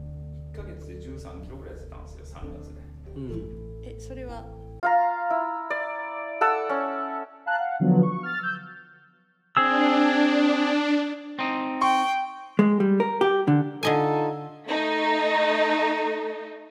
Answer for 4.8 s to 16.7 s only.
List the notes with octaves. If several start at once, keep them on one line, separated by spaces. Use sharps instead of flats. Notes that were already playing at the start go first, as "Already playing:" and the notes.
F4 F5 A#5
E4
D5
A4 F#5 A5 E6
C#4
F5 A5 A#5 F#6
F5 F#5
D3 F3 F#3 B3
C#6
F6 A6
E6 G6
C4 D4 G#4 E6
C4 D#4
G5 C6 C#6
G#3
G3
A#4
G4
D3
D3 D#4 F4 A4 D#5 G#5
A3 D#4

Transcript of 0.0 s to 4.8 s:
1ヶ月で13キロぐらい痩せたんですよ3月で。うん。えそれは